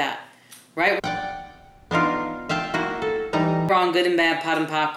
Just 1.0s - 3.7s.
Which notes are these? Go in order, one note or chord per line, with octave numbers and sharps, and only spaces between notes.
D5 F#5 G5
B3 D4 D#4 F4
E5 F5 G5 A5
A#3 E4 F#4
A4
E3 G3 D#4 A#5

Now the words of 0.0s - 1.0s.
that. Right,